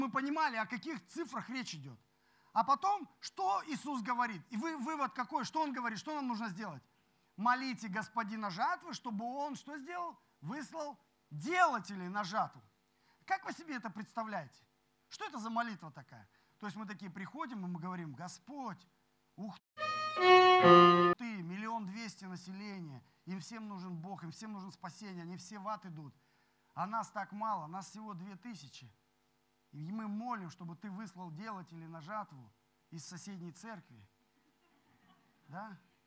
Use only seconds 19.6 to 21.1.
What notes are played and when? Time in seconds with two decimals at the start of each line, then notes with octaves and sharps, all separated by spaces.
19.79 D#5
20.20 F#4
20.61 F3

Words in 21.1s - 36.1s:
ты, миллион двести населения, им всем нужен Бог, им всем нужен спасение, они все в ад идут. А нас так мало, нас всего две тысячи. И мы молим, чтобы ты выслал делателей на жатву из соседней церкви. Да?